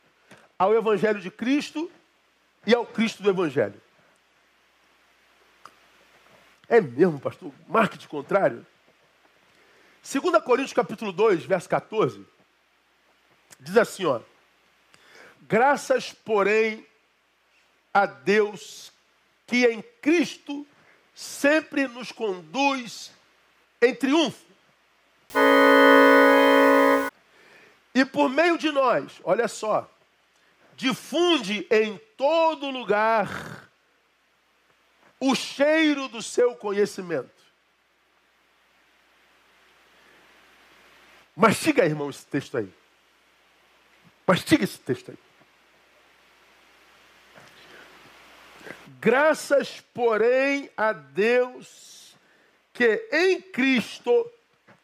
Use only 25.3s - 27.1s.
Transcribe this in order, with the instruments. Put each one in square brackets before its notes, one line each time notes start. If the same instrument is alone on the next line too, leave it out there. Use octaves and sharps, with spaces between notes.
[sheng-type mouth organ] C#4 A4 B4 D#5 C6